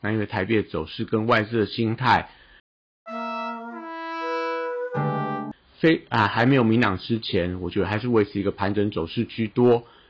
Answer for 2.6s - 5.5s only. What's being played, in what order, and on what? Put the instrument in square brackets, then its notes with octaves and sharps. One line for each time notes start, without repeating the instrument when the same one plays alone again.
[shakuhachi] A#3 [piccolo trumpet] E5
[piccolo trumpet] E4
[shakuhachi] B4
[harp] D3 G#3 A3 [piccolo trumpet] G4